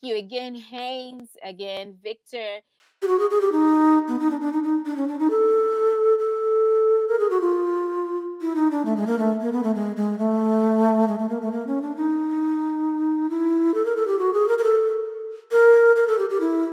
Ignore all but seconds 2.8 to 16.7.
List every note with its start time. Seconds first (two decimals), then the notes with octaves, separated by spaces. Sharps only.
3.02 G4
3.08 F#4
3.20 G#4
3.30 G#4
3.41 G4
3.52 D#4
4.08 B3
4.19 D#4
4.31 D4
4.41 D4
4.53 D#4
4.63 D#4
4.86 D4
4.97 C#4
5.08 D4
5.19 D#4
5.30 A4
6.19 A4
7.08 A#4
7.19 G#4
7.30 F#4
7.41 F4
8.41 E4
8.56 D#4
8.71 D4
8.85 A3
8.96 G#3
9.07 A#3
9.19 A3
9.41 A#3
9.52 B3
9.63 A3
9.75 G#3
9.96 G#3
10.19 A3
11.08 G#3
11.19 A3
11.29 A#3
11.42 A3
11.52 A#3
11.67 C#4
11.82 D4
11.96 D#4
13.30 E4
13.74 A4
13.85 A#4
13.96 A4
14.07 G4
14.19 F#4
14.33 G#4
14.48 A#4
14.58 A#4
14.64 A4
15.52 A#4
15.96 A#4
16.08 A4
16.19 G4
16.30 G4
16.41 E4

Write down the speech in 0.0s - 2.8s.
you again, Hanes. Again, Victor.